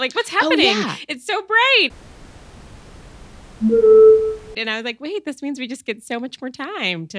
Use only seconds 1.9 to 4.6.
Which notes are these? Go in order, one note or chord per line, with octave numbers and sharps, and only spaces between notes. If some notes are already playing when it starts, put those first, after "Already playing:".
A3
A#4
A4